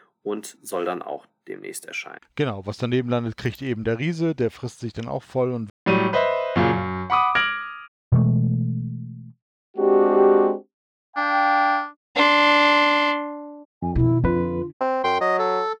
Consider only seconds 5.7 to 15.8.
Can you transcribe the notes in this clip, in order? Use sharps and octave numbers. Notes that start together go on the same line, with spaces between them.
A2 F#3 G3 D#7
B4 C5 D#5 E5
F#2 A#2 C#3
F#2
F#5 B5 D6 D#6
F6 G#6 A#6 D7 F#7
B2 E3 G#3 A3
G#3 C4 D4 F#4 G4
D4 F5 G5
D4 C6
F2 G#5
B2 D#3 E4
F2 D3 F4 B4
C4
F#2 G5 C6
F#3 D#5
A4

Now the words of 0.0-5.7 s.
und soll dann auch demnächst erscheinen. Genau, was daneben landet, kriegt eben der Riese, der frisst sich dann auch voll und